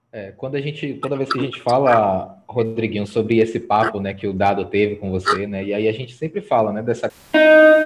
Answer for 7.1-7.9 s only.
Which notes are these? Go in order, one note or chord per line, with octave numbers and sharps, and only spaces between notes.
D#4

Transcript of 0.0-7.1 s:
É, quando a gente, toda vez que a gente fala, Rodriguinho, sobre esse papo, né, que o Dado teve com você, né, e aí a gente sempre fala, né, dessa